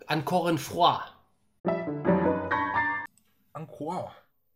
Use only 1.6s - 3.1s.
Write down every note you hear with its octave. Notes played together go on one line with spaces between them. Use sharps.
F3 G3 E5
D3
F2 E3 F#3 G3
F#2 C#4 D#4 B4
A5 B5 C#6 G6 G#6 A#6
A#5 D6 A6 C7